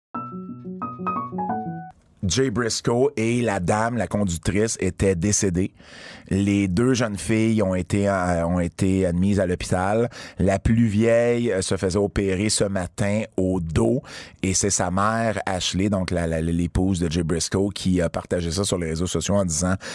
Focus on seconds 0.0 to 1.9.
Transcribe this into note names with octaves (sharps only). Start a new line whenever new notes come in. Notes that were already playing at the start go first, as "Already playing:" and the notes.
B2 E6
F#3
B2
F#3
B2 D#6
F#3
D#6
B2 C#6
F#3
G#5
A2 F#5
E3